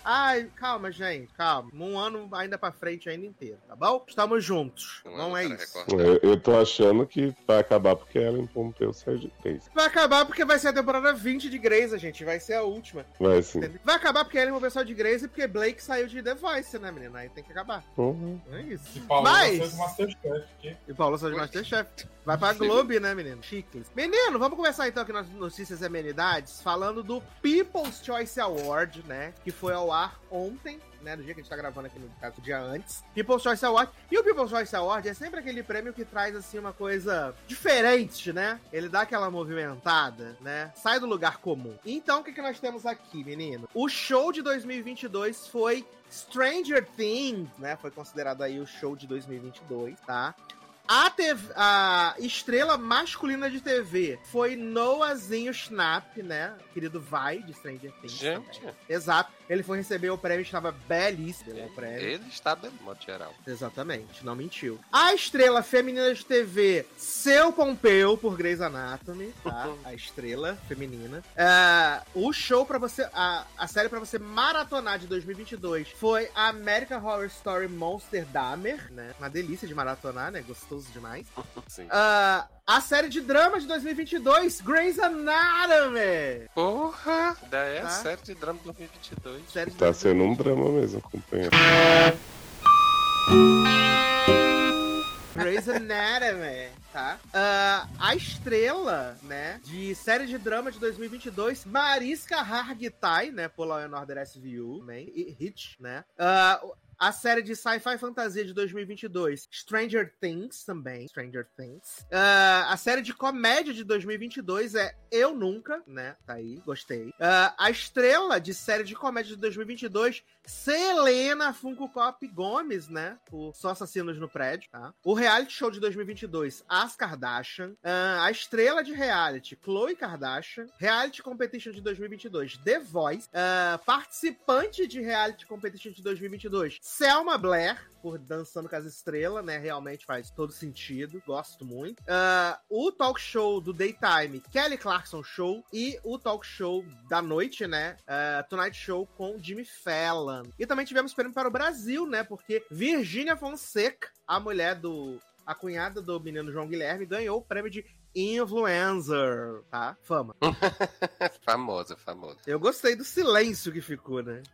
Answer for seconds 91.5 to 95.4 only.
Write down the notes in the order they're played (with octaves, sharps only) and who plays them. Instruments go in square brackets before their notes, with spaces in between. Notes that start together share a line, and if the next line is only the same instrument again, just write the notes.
[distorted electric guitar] D3 E3
[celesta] D6 [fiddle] D#6
[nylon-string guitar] C3 A3 F#4
[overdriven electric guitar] C4
[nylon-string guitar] D#4 G4 C5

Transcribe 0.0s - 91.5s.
Ai, calma, gente, calma. Um ano ainda pra frente, ainda inteiro, tá bom? Estamos juntos. Um Não é isso. Eu, eu tô achando que vai acabar porque Ellen Pompeu saiu de três. Vai acabar porque vai ser a temporada 20 de Grey's, gente. Vai ser a última. Vai sim. entendeu? Vai acabar porque é o pessoal de Grey's e porque Blake saiu de The Voice, né, menina? Aí tem que acabar. Uhum. Não é isso. E Paulo Mas- Mas... Masterchef. Que? E Paulo saiu de Masterchef. Vai pra Globo, né, menino? Chicles. Menino, vamos começar então aqui nas notícias e amenidades, falando do People's Choice Award, né? Que foi ao ar ontem, né? No dia que a gente tá gravando aqui, no caso, o dia antes. People's Choice Award. E o People's Choice Award é sempre aquele prêmio que traz, assim, uma coisa diferente, né? Ele dá aquela movimentada, né? Sai do lugar comum. Então, o que, que nós temos aqui, menino? O show de 2022 foi Stranger Things, né? Foi considerado aí o show de 2022, tá? A, TV a estrela masculina de TV foi Noahzinho Schnapp, né? Querido Vai, de Stranger Things. Gente, também. Exato. Ele foi receber o prêmio, estava belíssimo o prêmio. ele está bem, modo geral. Exatamente, não mentiu. A estrela feminina de TV, Seu Pompeu, por Grey's Anatomy, tá? A estrela feminina. É, o show pra você, a, a série pra você maratonar de 2022 foi a American Horror Story Monster Dahmer, né? Uma delícia de maratonar, né? Gostoso demais. Sim. Ah, a série de drama de 2022, Grey's Anatomy. Porra! Daí é a Tá. série de drama 2022. Série de Tá sendo um drama mesmo acompanhar.